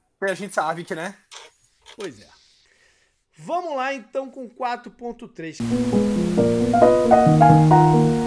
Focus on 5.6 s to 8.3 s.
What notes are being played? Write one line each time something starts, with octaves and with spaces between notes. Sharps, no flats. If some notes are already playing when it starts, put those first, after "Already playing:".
Already playing: A#2
B3
G#3 G#4 B4
F3
A#2 A#4 D5
B3
F5
F4 B4 D#5
A#3
D#5 F#5
D#3
F5 G#5
D#3
F4 F#5 A#5
A#3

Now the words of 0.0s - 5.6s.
a gente sabe que, né? Pois é. Vamos lá então com 4.3.